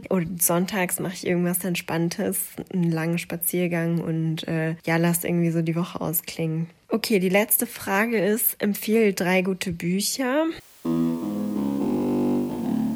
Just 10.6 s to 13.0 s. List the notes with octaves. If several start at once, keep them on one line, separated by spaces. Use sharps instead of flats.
E2
G#2
C#2
G1
A#1
D1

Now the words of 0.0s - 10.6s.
Und sonntags mache ich irgendwas Entspanntes, einen langen Spaziergang und äh, ja, lass irgendwie so die Woche ausklingen. Okay, die letzte Frage ist, empfehle drei gute Bücher.